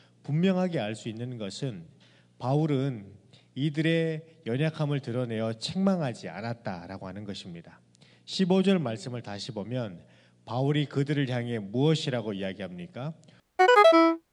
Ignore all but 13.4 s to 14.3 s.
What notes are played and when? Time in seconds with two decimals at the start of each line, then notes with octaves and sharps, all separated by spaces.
13.60 F#4
13.68 B4
13.76 G#4
13.84 E5
13.93 E4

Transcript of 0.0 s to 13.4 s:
분명하게 알 수 있는 것은 바울은 이들의 연약함을 드러내어 책망하지 않았다라고 하는 것입니다. 15절 말씀을 다시 보면 바울이 그들을 향해 무엇이라고 이야기합니까?